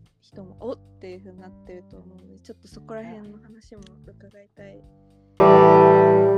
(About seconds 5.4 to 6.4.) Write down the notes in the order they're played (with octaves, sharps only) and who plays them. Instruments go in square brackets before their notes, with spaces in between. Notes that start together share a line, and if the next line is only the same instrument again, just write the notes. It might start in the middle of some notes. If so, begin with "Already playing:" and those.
Already playing: [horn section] A2 E3 G3